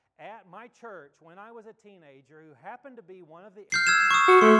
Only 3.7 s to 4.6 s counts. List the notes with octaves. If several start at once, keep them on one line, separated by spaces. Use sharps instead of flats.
F6 G6 C7
E6 G#6 E7
C#6 D#6
F#4
A3 C6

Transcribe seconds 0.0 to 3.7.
at my church when I was a teenager who happened to be one of the